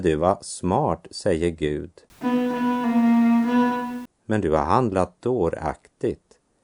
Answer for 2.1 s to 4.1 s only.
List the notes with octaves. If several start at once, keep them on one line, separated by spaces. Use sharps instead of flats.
B3
B3
A#3
B3